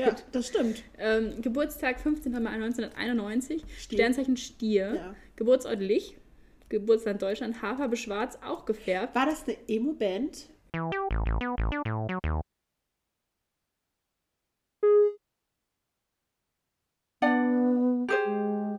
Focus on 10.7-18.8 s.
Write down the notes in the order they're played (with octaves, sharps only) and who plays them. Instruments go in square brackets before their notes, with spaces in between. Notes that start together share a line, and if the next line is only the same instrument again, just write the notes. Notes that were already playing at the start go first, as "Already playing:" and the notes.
[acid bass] E3
G4
A1
A1
B3
A1
D4
A2
F#3
D#2
[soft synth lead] G#4
[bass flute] B3 [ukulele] D4 D5 F#5
[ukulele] G4 G#4 C5
[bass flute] G#3